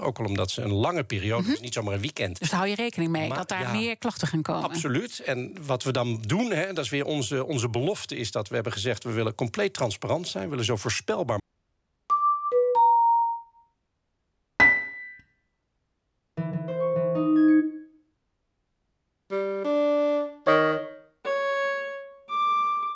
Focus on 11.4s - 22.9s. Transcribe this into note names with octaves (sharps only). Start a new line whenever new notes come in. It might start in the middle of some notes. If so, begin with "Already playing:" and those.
D6
B4
A#5
B6
E3
E3
C5
C#6
E3
D#4
G#6
C#7
G3
D4
D#3 C#5 D#5
C#5
D6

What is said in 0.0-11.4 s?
Ook al omdat ze een lange periode, mm dus niet zomaar een weekend. Dus daar hou je rekening mee dat daar meer klachten gaan komen. Absoluut. En wat we dan doen, hè, dat is weer onze, onze belofte, is dat we hebben gezegd: we willen compleet transparant zijn, we willen zo voorspelbaar